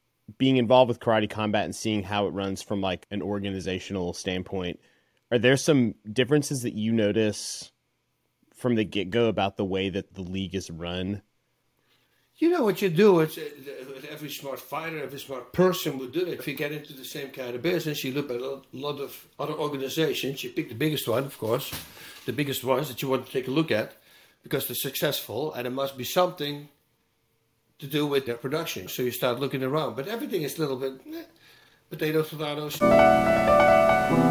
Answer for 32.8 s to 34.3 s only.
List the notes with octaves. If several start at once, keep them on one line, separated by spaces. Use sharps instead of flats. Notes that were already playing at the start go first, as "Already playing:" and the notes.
Already playing: C3 F#3 A3 E4 D5 F#5
E5
F#5
E5
E5
D5
F#5
E5
F#5
C3 E3 B3 E4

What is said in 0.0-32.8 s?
being involved with karate combat and seeing how it runs from like an organizational standpoint, are there some differences that you notice from the get go about the way that the league is run? You know what you do? It's every smart fighter, every smart person would do it. If you get into the same kind of business, you look at a lot of other organizations. You pick the biggest one, of course, the biggest ones that you want to take a look at, because they're successful, and it must be something to do with their production. So you start looking around, but everything is a little bit eh, potatoes, potatoes.